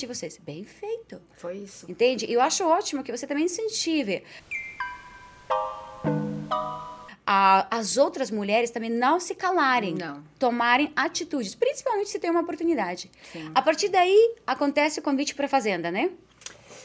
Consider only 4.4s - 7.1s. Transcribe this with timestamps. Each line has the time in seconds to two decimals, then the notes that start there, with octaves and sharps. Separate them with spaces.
4.51 C7 D7
4.80 B5 G6
5.50 C5 D#5 G#5 A#5 C6 D6
6.04 D#3 G#3 D4 B4
6.51 D#5 F#5 B5 D6 D#6